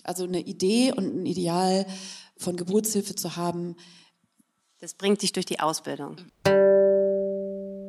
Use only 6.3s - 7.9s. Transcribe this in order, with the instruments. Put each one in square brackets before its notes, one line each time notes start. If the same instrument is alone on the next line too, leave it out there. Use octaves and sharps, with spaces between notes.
[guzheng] G3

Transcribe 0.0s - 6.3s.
Also eine Idee und ein Ideal von Geburtshilfe zu haben, das bringt dich durch die Ausbildung.